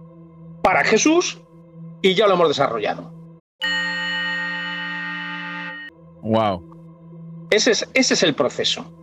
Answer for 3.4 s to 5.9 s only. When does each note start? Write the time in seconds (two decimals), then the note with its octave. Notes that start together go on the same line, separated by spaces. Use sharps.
3.62 F3 D4 A#6 F#7